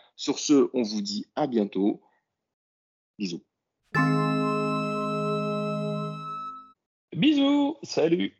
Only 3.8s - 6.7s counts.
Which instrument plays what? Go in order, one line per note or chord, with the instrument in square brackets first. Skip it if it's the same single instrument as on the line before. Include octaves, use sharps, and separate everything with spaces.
[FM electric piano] D#3 G#4 C6 [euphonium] G#3 [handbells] C4 A6 [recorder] E6